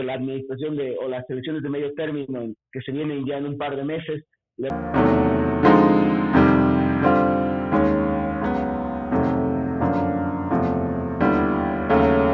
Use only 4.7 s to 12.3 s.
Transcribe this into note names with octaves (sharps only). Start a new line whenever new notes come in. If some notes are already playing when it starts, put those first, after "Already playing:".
Already playing: D#2 D3 F3 A#3
E2 C3 D#3 F#3 A3
D3 F3 G#3 C4 D#4
F2 C3 D#3 G3
D3 G3 C4 F4
D#2 D#3 G#3 C#4
C#2 C#3 F#3 B3
F2 C3 D#3 F#3 A3
F#2 D3 F3 A#3 D4
E2 C3 F3 A3
D#2 D3 G3 B3 E4
D#2 C#3 F#3 A3 C#4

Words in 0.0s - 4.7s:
la administración de o las elecciones de medio término que se vienen ya en un par de meses le